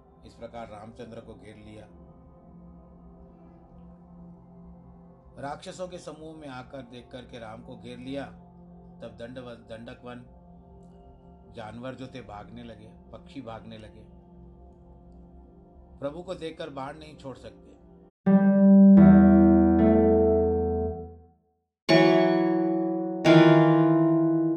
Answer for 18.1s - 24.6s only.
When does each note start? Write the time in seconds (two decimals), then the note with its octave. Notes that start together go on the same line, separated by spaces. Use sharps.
18.26 G3
18.97 E2
19.79 A3
21.89 E3 F#3 C#6
23.25 D#3 E3 F4